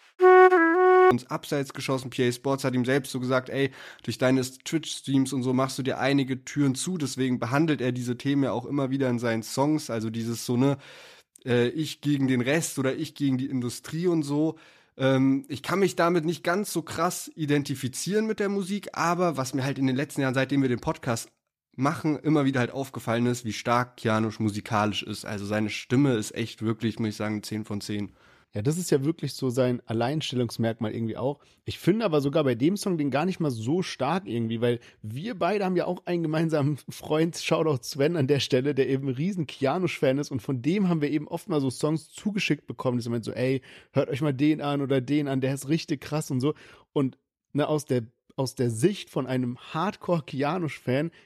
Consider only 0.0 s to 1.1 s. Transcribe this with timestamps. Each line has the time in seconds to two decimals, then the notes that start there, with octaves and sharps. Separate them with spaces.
0.20 F#4
0.50 F#4
0.57 E4
0.74 F#4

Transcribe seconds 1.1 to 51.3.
ins Abseits geschossen. PA Sports hat ihm selbst so gesagt, ey, durch deine Twitch-Streams und so machst du dir einige Türen zu, deswegen behandelt er diese Themen ja auch immer wieder in seinen Songs, also dieses so, ne, äh, ich gegen den Rest oder ich gegen die Industrie und so. Ähm, ich kann mich damit nicht ganz so krass identifizieren mit der Musik, aber was mir halt in den letzten Jahren, seitdem wir den Podcast machen immer wieder halt aufgefallen ist, wie stark Kianosch musikalisch ist. Also seine Stimme ist echt wirklich, muss ich sagen, 10 von 10. Ja, das ist ja wirklich so sein Alleinstellungsmerkmal irgendwie auch. Ich finde aber sogar bei dem Song den gar nicht mal so stark irgendwie, weil wir beide haben ja auch einen gemeinsamen Freund, Shoutout Sven an der Stelle, der eben ein riesen Kianosch-Fan ist und von dem haben wir eben oft mal so Songs zugeschickt bekommen, die so, ey, hört euch mal den an oder den an, der ist richtig krass und so. Und ne, aus der aus der Sicht von einem Hardcore-Kianosch-Fan,